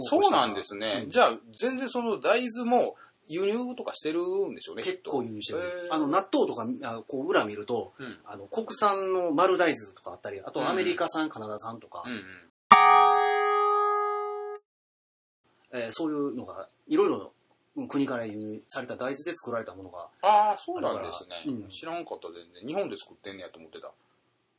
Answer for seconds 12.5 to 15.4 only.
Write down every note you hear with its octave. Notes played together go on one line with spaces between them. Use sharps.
G#4 F#5 G5 A#5 D6